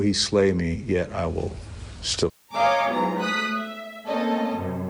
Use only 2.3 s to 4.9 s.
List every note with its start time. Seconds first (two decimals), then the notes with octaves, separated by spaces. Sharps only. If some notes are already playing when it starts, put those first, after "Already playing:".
2.52 C#5 D#5 F5 G#5 A#5 D6
2.89 G#2 B2 E3 F#3 F4 A#5
3.20 A3 D#6 F#6 B6
3.53 E5
4.06 A3 A#3 C4 C#4 A4 D#5
4.54 F#2 C3